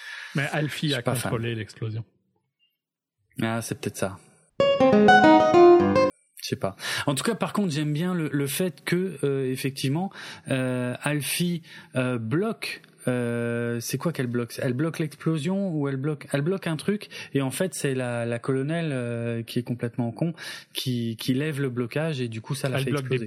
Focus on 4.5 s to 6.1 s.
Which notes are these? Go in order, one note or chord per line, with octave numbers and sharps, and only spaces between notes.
C#5
C4
G#3
F#5
D#4
D#5
F4
G2
C5